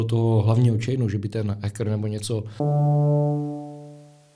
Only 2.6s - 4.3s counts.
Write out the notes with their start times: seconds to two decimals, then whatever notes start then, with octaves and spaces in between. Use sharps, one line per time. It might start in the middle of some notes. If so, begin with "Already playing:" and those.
Already playing: D3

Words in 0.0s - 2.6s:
toho hlavního chainu, že by ten hacker nebo něco